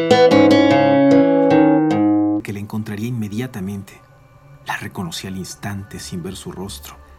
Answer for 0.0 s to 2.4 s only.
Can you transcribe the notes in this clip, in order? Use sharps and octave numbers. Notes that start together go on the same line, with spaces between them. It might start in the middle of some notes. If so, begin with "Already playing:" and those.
Already playing: E3
B3
G#2 C#4
C#4
C#3
E3
D#3
G#2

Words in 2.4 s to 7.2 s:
que la encontraría inmediatamente. La reconocí al instante sin ver su rostro,